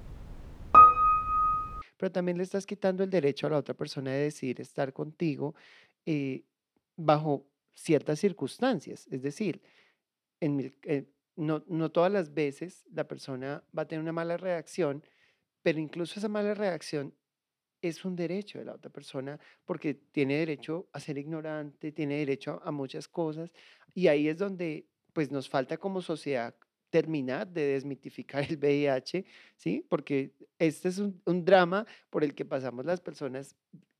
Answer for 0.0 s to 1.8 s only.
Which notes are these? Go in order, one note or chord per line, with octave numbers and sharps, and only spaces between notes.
D#6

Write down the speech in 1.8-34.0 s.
pero también le estás quitando el derecho a la otra persona de decidir estar contigo eh, bajo ciertas circunstancias. Es decir, eh, no, no todas las veces la persona va a tener una mala reacción, pero incluso esa mala reacción es un derecho de la otra persona porque tiene derecho a ser ignorante, tiene derecho a, muchas cosas y ahí es donde pues nos falta como sociedad terminar de desmitificar el VIH, ¿sí? Porque este es un drama por el que pasamos las personas